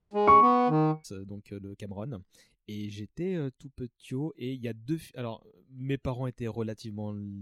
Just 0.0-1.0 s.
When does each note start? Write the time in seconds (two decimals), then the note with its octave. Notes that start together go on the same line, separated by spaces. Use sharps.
0.14 G#3
0.27 C#6
0.41 B3
0.69 D#3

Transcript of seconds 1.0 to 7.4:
donc euh, le Cameron. Et j'étais euh, tout petit et il y a deux. Alors, mes parents étaient relativement